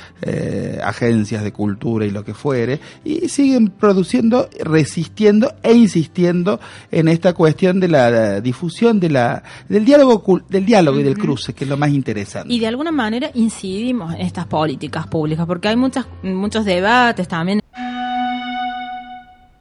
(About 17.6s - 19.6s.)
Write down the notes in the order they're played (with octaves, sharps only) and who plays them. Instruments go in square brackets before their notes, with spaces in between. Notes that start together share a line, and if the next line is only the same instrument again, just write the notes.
[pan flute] B3 [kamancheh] F#5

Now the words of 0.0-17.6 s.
eh, agencias de cultura y lo que fuere, y siguen produciendo, resistiendo e insistiendo en esta cuestión de la difusión de la, del diálogo, del diálogo y del cruce, que es lo más interesante. Y de alguna manera incidimos en estas políticas públicas, porque hay muchas, muchos debates también